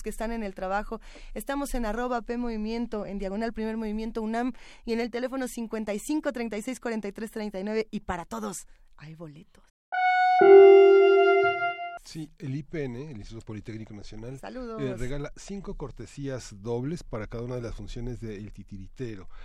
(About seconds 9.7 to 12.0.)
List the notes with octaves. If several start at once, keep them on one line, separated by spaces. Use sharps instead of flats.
F#5
F4 G4 F5